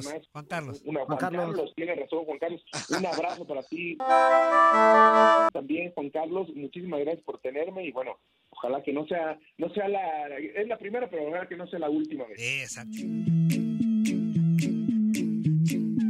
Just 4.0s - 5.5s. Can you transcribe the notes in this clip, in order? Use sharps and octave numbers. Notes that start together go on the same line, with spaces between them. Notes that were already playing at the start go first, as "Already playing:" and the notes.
Already playing: C4
E4 G5
E5
E4
D5
A3 E5
D5
E4
D5